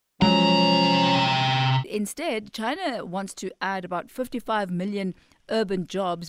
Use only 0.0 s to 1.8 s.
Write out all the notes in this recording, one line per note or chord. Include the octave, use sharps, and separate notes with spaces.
C3 F3 F#3 G#3 C#4 A#5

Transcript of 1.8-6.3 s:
instead, China wants to add about 55 million urban jobs